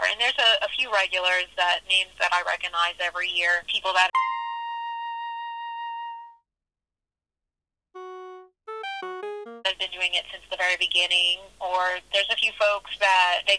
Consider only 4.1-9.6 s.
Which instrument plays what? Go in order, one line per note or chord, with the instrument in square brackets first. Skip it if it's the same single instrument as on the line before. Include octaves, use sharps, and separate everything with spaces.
[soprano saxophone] A#5 [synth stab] C6
[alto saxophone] F#4
A4
G5
F#4
G#4
A#3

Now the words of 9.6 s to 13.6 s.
have been doing it since the very beginning, or there's a few folks that they